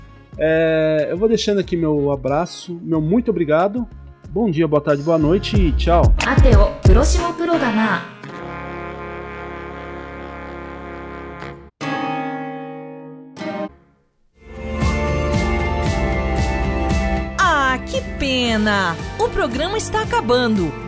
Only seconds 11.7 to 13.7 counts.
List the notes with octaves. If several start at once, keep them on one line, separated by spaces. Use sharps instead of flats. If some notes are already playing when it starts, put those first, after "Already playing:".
D#3 C4 C#4
F3 G3 D#4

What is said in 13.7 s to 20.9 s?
Ah, que pena! O programa está acabando,